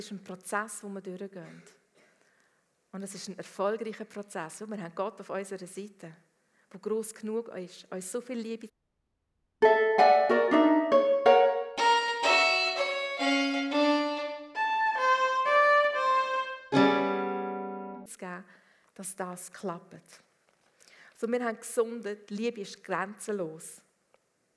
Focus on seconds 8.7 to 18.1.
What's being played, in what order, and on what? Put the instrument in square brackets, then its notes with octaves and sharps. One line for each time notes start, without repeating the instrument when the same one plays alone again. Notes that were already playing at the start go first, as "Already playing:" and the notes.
[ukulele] A4 E5
D5 E5 F#5 G#5
F#4 A#4 D5
D4 D#4 E5
C#5
A#4 C#5 F#5
[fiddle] A#4
F#4 E5
C#5
C#4 F5
D4
[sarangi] A5
C5
D5
C5
[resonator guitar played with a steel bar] G3 B3 C#4 G#4